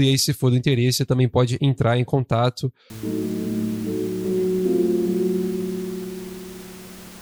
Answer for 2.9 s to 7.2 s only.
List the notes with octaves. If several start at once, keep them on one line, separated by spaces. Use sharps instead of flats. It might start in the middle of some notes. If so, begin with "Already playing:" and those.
Already playing: A2
F#3 A3 D#4 A4
A2
F#3 A3 D#4 A4
F#3
A3 C4 F4
F#3